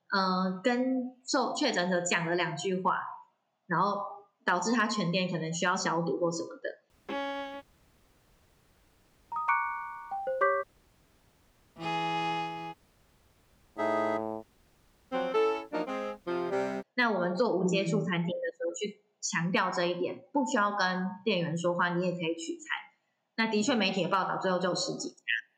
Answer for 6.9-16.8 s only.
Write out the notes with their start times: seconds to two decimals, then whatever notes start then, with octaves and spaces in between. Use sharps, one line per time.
7.09 C#4
9.32 A#5 D#6
9.48 A#5 C#6 D6 F#6 C#7 D7
10.11 G5
10.27 C5
10.41 G4 C#5 C#6 D6 G6 B6
11.78 E3 G#4
13.78 A2 D#4 G#4 E5
15.12 F3 F#3 C4
15.34 C#4 E4 A4
15.72 F3 F#3 A#3 D4 D#4
15.87 G#3 C4
16.27 C3 F3
16.50 C3 G3